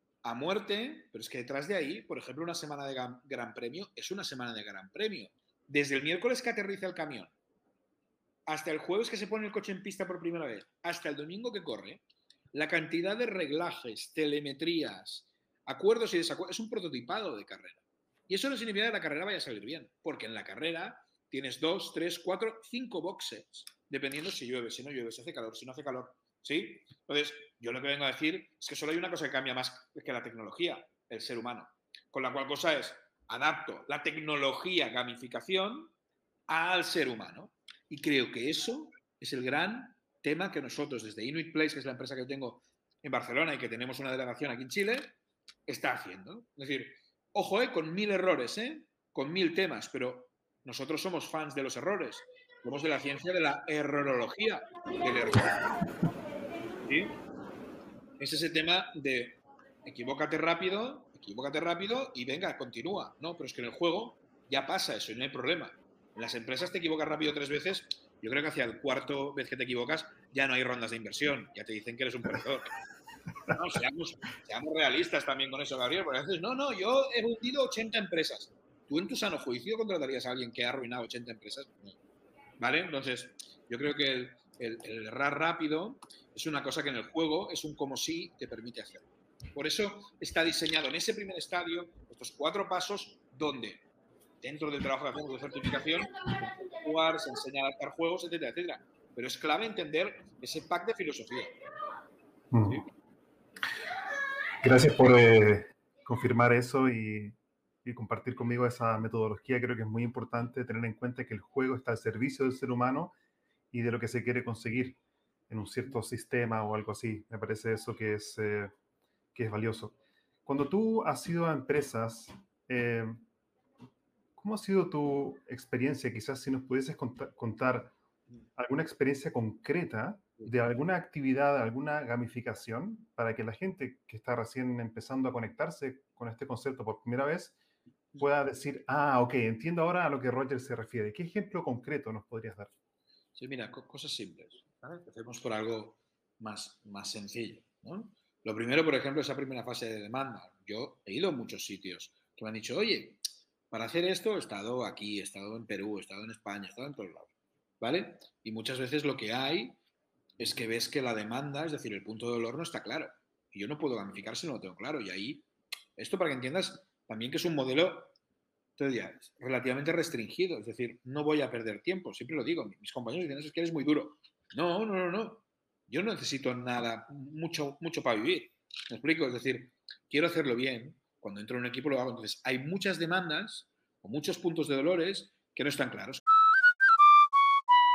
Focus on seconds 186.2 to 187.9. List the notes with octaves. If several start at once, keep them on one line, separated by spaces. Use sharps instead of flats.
E6
G6
F#6
G6
E6
D6
C#6
B5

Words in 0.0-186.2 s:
a muerte, pero es que detrás de ahí, por ejemplo, una semana de gran, gran premio es una semana de gran premio. Desde el miércoles que aterriza el camión, hasta el jueves que se pone el coche en pista por primera vez, hasta el domingo que corre, la cantidad de reglajes, telemetrías, acuerdos y desacuerdos, es un prototipado de carrera. Y eso no significa que la carrera vaya a salir bien, porque en la carrera tienes dos, tres, cuatro, cinco boxes, dependiendo si llueve, si no llueve, si hace calor, si no hace calor. ¿Sí? Entonces, yo lo que vengo a decir es que solo hay una cosa que cambia más que la tecnología, el ser humano. Con la cual cosa es, adapto la tecnología gamificación al ser humano. Y creo que eso es el gran tema que nosotros desde Inuit Place, que es la empresa que tengo en Barcelona y que tenemos una delegación aquí en Chile, está haciendo. Es decir, ojo, eh, con mil errores, ¿eh? con mil temas, pero nosotros somos fans de los errores. Somos de la ciencia de la errorología del error. Es ese tema de equivócate rápido, equivócate rápido y venga, continúa. No, pero es que en el juego ya pasa eso y no hay problema. En las empresas te equivocas rápido tres veces, yo creo que hacia el cuarto vez que te equivocas ya no hay rondas de inversión, ya te dicen que eres un perdedor. Seamos, realistas también con eso, Gabriel, porque a veces, no, no, yo he hundido 80 empresas. ¿Tú en tu sano juicio contratarías a alguien que ha arruinado 80 empresas? ¿Vale? Entonces, yo creo que el, el, el errar rápido es una cosa que en el juego es un como si te permite hacerlo. Por eso está diseñado en ese primer estadio estos cuatro pasos donde dentro del trabajo que hacemos de certificación, jugar, se enseña a adaptar juegos, etcétera, etcétera. Pero es clave entender ese pack de filosofía. Mm. ¿Sí? Gracias por eh, confirmar eso y, y, compartir conmigo esa metodología. Creo que es muy importante tener en cuenta que el juego está al servicio del ser humano y de lo que se quiere conseguir en un cierto sistema o algo así. Me parece eso que es, eh, que es valioso. Cuando tú has ido a empresas, eh, ¿cómo ha sido tu experiencia? Quizás si nos pudieses contar, contar alguna experiencia concreta de alguna actividad, alguna gamificación, para que la gente que está recién empezando a conectarse con este concepto por primera vez pueda decir, ah, ok, entiendo ahora a lo que Roger se refiere. ¿Qué ejemplo concreto nos podrías dar? Sí, mira, cosas simples. ¿vale? Empecemos por algo más, más sencillo. Lo primero, por ejemplo, esa primera fase de demanda. Yo he ido a muchos sitios que me han dicho, oye, para hacer esto he estado aquí, he estado en Perú, he estado en España, he estado en todos lados. ¿Vale? Y muchas veces lo que hay es que ves que la demanda, es decir, el punto de dolor no está claro. Y yo no puedo gamificar si no lo tengo claro. Y ahí, esto para que entiendas también que es un modelo ya, relativamente restringido. Es decir, no voy a perder tiempo. Siempre lo digo. Mis compañeros dicen, es que eres muy duro. No, no, no, no. Yo no necesito nada, mucho, mucho para vivir. ¿Me explico? Es decir, quiero hacerlo bien. Cuando entro en un equipo lo hago. Entonces, hay muchas demandas o muchos puntos de dolores que no están claros.